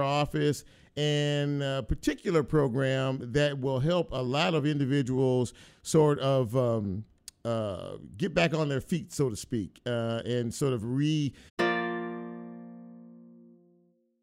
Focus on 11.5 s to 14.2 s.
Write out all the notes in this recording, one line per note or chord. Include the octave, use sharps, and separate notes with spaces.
F3 A#3 F4 D5